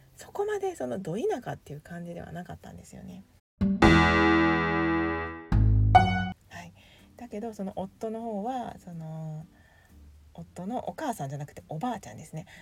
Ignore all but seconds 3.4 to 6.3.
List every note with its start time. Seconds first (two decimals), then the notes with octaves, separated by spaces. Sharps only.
3.61 G3
3.82 E2 G#3 F4
5.52 G#1
5.95 F#2 F#5